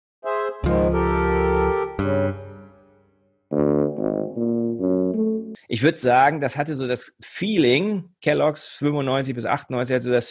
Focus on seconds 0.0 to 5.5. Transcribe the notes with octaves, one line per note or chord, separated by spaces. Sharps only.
G#4 C5 E5
C#2 G#2 D#3 F3 G#3
G4 A4 A#4
G2 C#3
D2
G#1
A#2
F#2
A3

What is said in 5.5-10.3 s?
Ich würde sagen, das hatte so das Feeling, Kellogg's 95 bis 98 hatte so das